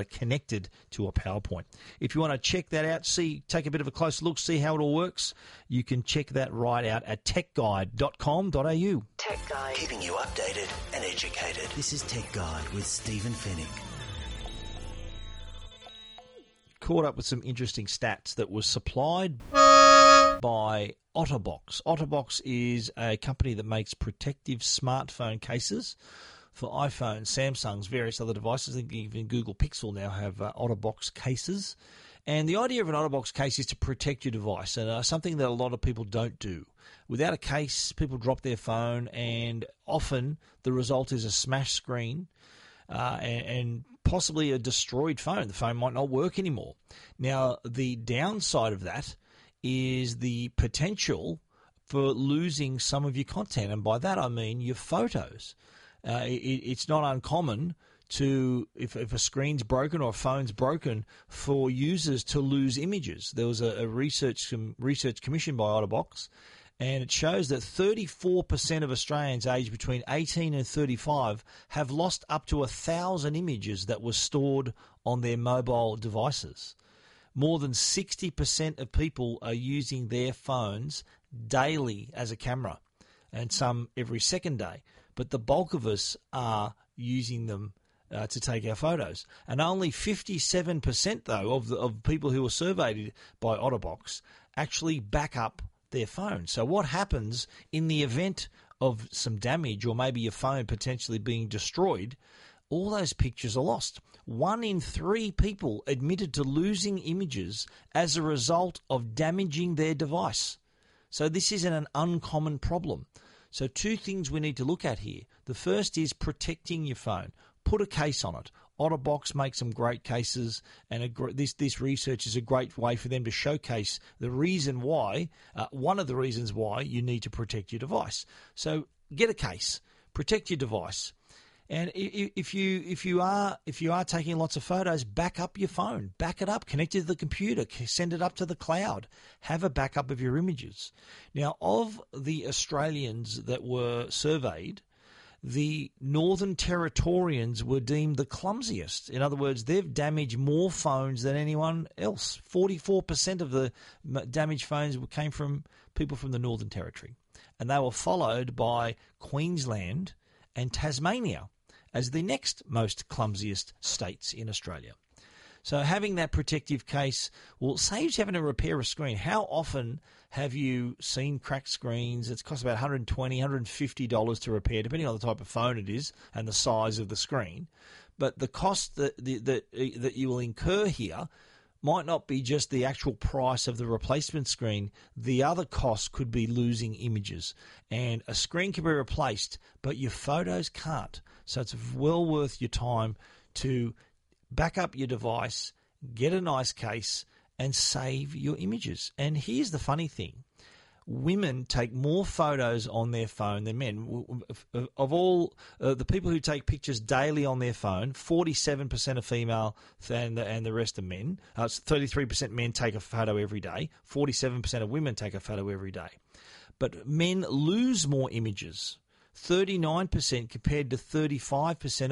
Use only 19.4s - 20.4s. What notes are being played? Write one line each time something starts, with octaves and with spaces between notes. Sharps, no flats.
C#4 D#5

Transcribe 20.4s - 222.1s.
by Otterbox. Otterbox is a company that makes protective smartphone cases for iPhone, Samsung's, various other devices. I think even Google Pixel now have uh, OtterBox cases. And the idea of an OtterBox case is to protect your device, and uh, something that a lot of people don't do. Without a case, people drop their phone, and often the result is a smashed screen uh, and, and possibly a destroyed phone. The phone might not work anymore. Now, the downside of that is the potential for losing some of your content, and by that I mean your photos. Uh, it, it's not uncommon to if, if a screen's broken or a phone's broken for users to lose images. There was a, a research research commissioned by Otterbox, and it shows that 34% of Australians aged between 18 and 35 have lost up to a thousand images that were stored on their mobile devices. More than 60% of people are using their phones daily as a camera, and some every second day but the bulk of us are using them uh, to take our photos. And only 57% though of the, of people who were surveyed by Otterbox actually back up their phone. So what happens in the event of some damage or maybe your phone potentially being destroyed? All those pictures are lost. One in three people admitted to losing images as a result of damaging their device. So this isn't an uncommon problem. So, two things we need to look at here. The first is protecting your phone. Put a case on it. Otterbox makes some great cases, and a, this this research is a great way for them to showcase the reason why. Uh, one of the reasons why you need to protect your device. So, get a case. Protect your device. And if you if you are if you are taking lots of photos, back up your phone, back it up, connect it to the computer, send it up to the cloud, have a backup of your images. Now, of the Australians that were surveyed, the Northern Territorians were deemed the clumsiest. In other words, they've damaged more phones than anyone else. Forty-four percent of the damaged phones came from people from the Northern Territory, and they were followed by Queensland and Tasmania as the next most clumsiest states in Australia. So having that protective case will saves having to repair a screen. How often have you seen cracked screens? It's cost about 120 $150 to repair, depending on the type of phone it is and the size of the screen. But the cost that, that, that you will incur here might not be just the actual price of the replacement screen. The other cost could be losing images. And a screen can be replaced, but your photos can't. So it's well worth your time to back up your device, get a nice case, and save your images. And here's the funny thing women take more photos on their phone than men. Of all uh, the people who take pictures daily on their phone, 47% are female and the, and the rest are men. Uh, 33% men take a photo every day. 47% of women take a photo every day. But men lose more images, 39% compared to 35%